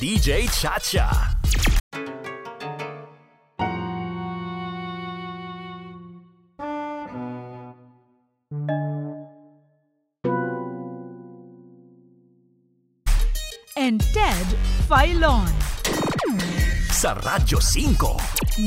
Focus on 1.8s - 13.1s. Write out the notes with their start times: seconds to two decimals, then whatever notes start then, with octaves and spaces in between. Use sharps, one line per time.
1.93 C#4 E4 G#4 A4 B4
2.06 C3
2.24 G4 C#5
2.45 A#3
2.60 D3 D#3 F#3 G#4 A5
2.79 A3 A#3 G#4 A4 B4 D5
3.59 F2 A2 F3 G3 F#4 F#5 A#5
6.59 D4
7.09 B2 B3
8.51 D3
8.69 D4 D#5
10.24 C3 F#3 B3 C4 F4 B4